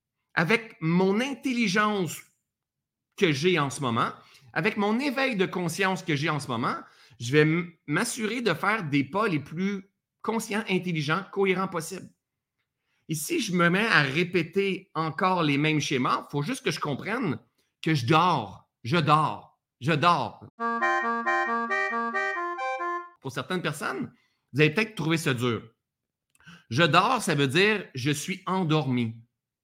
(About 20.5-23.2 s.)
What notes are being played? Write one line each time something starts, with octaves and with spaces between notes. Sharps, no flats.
A#3
F4 D#5 G5
A#3
F4 D#5 G5
A#3
G4 D#5 G5
A#3
G4 D#5 G5
F4
C5 G5
F4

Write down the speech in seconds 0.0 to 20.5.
avec mon intelligence que j'ai en ce moment, avec mon éveil de conscience que j'ai en ce moment, je vais m'assurer de faire des pas les plus conscients, intelligents, cohérents possibles. Et si je me mets à répéter encore les mêmes schémas, il faut juste que je comprenne que je dors, je dors, je dors.